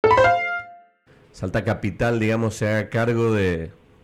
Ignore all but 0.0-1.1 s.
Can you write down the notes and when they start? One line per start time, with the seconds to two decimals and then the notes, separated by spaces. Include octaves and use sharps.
0.04 A4
0.11 B5
0.17 C5
0.24 F5